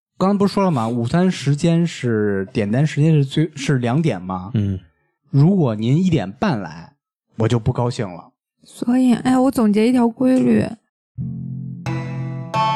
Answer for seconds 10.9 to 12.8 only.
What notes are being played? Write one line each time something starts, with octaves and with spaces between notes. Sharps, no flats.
C3 F3 A3
C3 E3 F3 A3
C#3 F3 A3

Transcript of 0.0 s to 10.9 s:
刚才不是说了吗？午餐时间是点单时间是最是两点吗？嗯，如果您一点半来，我就不高兴了。所以，哎，我总结一条规律：